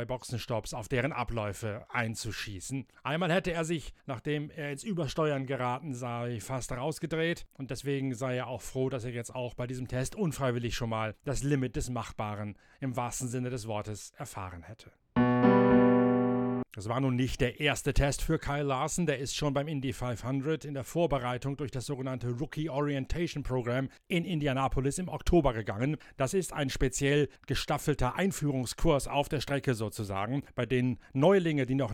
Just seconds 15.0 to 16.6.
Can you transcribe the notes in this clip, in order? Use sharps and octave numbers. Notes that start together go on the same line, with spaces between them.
B2
G3 B3
B2